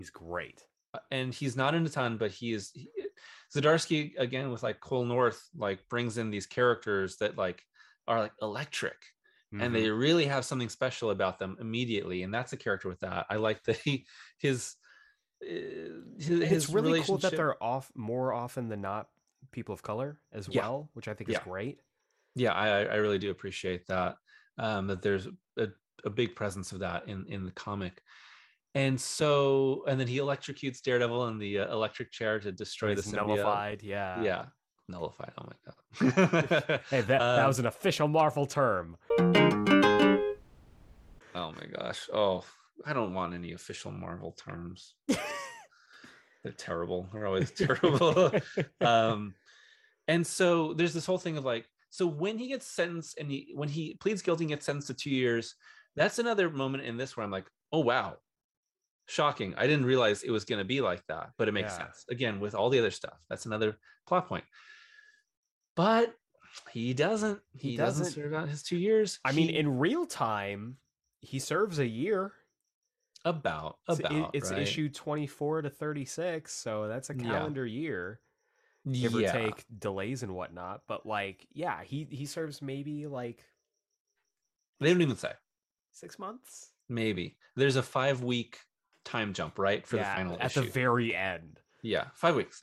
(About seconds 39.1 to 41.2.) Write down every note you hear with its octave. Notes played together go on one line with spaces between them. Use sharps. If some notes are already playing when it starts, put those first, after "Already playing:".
Already playing: A#4 D5
F2
D3 F3 G#3 D#4
G#2
G3 D4
G#2 G#4 C5
G3 D4